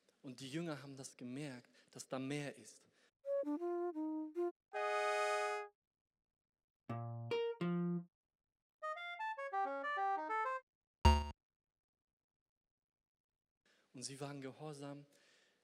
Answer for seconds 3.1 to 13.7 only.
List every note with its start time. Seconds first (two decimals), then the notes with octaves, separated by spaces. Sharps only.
3.25 C#5
3.45 D4
3.59 F4
3.94 D#4
4.36 F4
4.74 G#4 D#5 F#5
6.89 A#2
7.31 A#4
7.61 F3
8.83 D#5
8.96 F5
9.20 A5
9.38 C#5
9.53 G4
9.65 C#4
9.83 D5
9.97 G4
10.17 D#4
10.29 A4
10.45 C5
11.05 D2 A#5